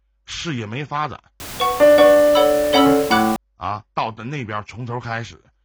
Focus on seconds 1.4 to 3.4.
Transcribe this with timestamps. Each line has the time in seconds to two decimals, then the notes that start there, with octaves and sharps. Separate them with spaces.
1.60 B4 F#5 C#6
1.80 D4
1.98 D4 B4 F#5 C#6
2.35 A4 C#5 F#5 B5 E6
2.73 C#4 A4 C#5 F#5 B5 E6
2.86 D3
3.10 A2 F#5 B5 D6 F#6